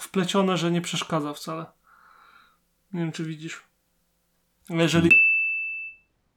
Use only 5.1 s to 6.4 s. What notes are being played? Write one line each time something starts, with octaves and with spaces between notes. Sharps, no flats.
E7